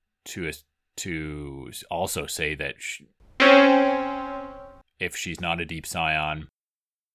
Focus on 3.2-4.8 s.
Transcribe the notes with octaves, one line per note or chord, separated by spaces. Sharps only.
C4 C#4